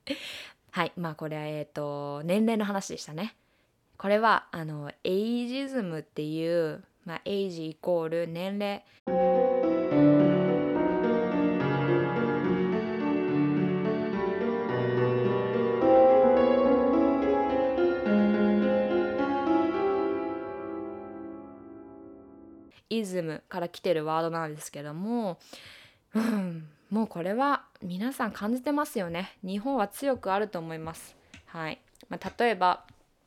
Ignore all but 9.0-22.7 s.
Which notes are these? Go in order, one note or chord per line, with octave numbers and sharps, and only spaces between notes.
F#3 C4
B3
E4
D3 D4
F#3
B3
F3 D#4
A#3
D4
C#3
F3
A#3
F#3
A3
D4
D3
F#3
A3
G3
A#3
B2
B2
G3
A#3
C4 E4
G#4
B3
C#5
B3 C#4
E4
G#4
C4
F4
G#3
G#3
C4
F4
C#4
E4
G4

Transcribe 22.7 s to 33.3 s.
イズムから来てるワードなんですけどもうん。もうこれは皆さん感じてますよね。日本は強くあると思います。はい。まあ、例えば、